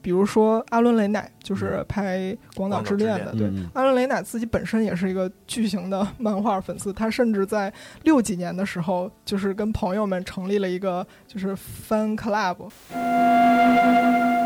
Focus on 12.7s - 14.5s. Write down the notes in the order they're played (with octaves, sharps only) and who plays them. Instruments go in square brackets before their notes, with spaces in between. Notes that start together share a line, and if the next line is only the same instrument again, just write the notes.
[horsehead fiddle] B3 F5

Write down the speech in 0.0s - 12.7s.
比如说阿伦·雷乃，就是拍《广岛之恋》的，对。嗯，阿伦·雷乃自己本身也是一个巨型的 漫画粉丝，他甚至在 六几年的时候，就是跟朋友们成立了一个就是 fan club，